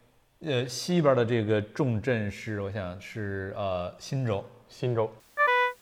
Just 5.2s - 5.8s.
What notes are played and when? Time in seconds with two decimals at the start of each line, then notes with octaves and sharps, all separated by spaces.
5.39 D5
5.47 B4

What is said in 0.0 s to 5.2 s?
呃，西边的这个重镇是我想是呃忻州，忻州。